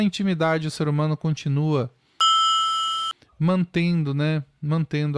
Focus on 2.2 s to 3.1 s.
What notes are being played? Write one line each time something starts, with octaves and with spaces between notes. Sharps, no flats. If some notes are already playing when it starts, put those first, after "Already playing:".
E6 G7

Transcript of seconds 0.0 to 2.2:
intimidade o ser humano continua